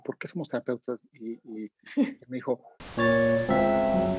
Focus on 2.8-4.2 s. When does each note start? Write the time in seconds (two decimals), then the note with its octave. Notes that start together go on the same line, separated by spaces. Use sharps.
2.97 A#2 C#5 A6
3.49 C#2 C4 E5
3.94 F#2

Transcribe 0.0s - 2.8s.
¿y por qué somos terapeutas? Y, y me dijo,